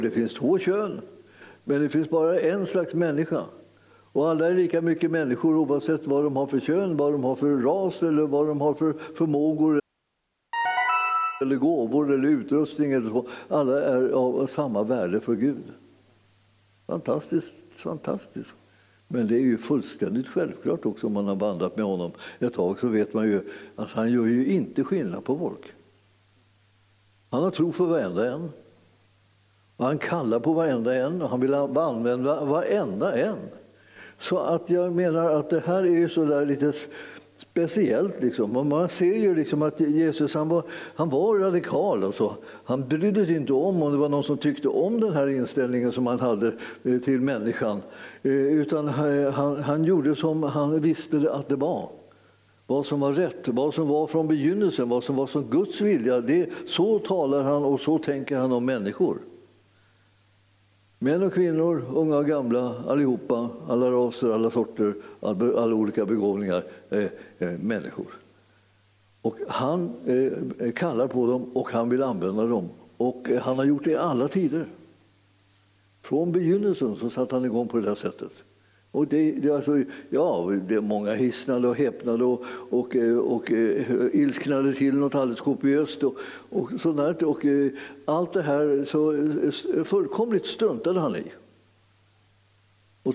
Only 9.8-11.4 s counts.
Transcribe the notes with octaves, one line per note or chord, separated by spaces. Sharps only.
A#5
F#5
B5
E6